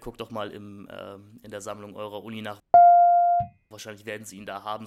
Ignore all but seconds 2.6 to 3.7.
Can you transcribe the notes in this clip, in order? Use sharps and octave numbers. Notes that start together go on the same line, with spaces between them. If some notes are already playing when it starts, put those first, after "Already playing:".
F5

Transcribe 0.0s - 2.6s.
guckt doch mal im, äh, in der Sammlung eurer Uni nach.